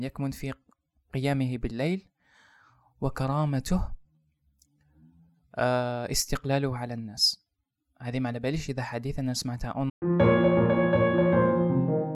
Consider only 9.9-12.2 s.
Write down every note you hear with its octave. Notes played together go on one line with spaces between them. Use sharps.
F3
A#2 C#5
F3
C#5
A#2
C#5
F3
A#2 C#5
F3 C#5
A#2 C5
F3
C3
D#3